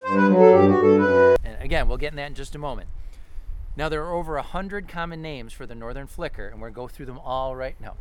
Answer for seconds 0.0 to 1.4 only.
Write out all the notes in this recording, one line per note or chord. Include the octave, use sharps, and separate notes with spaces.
G2 C5
B4
F#3
A4
G2 G4
F#4
G2
A4
F#2 B4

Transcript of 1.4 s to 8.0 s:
And again, we'll get in that in just a moment. Now, there are over a hundred common names for the northern flicker, and we're going to go through them all right now.